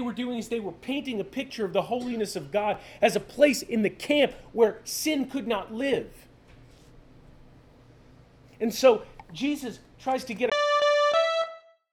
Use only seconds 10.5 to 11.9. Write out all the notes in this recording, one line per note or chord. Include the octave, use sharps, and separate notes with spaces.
D5
D5
E5